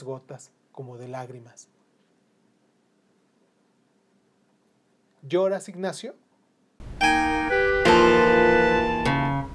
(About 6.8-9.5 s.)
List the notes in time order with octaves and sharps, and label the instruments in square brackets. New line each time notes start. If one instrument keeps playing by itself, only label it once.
[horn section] A#3 [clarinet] D#4 [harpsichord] G5 G#5
[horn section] G4 [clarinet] B4
[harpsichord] D#2 A#3 F4 [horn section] E3 A5 [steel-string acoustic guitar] F3 A4
[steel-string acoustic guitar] C#3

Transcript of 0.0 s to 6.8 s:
gotas, como de lágrimas. ¿Lloras, Ignacio?